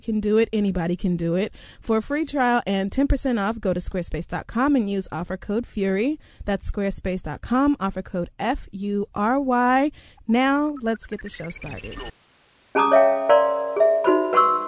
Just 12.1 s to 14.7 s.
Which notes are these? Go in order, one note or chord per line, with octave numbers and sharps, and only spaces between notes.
C#4 G#4 A5 A#5 D6 D#6
C#5 E5 F5 G5
A#4 D5 F5 A#5 C6
G#4 E5
D#4 F#4 C5 B5
B4 F#5 C6 C#6 E6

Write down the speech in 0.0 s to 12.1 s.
can do it, anybody can do it. For a free trial and 10% off, go to squarespace.com and use offer code FURY. That's squarespace.com, offer code F U R Y. Now, let's get the show started.